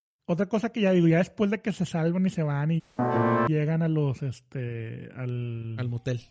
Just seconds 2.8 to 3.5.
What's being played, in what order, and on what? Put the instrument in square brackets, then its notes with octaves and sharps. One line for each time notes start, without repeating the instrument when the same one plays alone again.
[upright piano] B2 [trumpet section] A3 C4 E4 A4 D5
[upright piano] A#2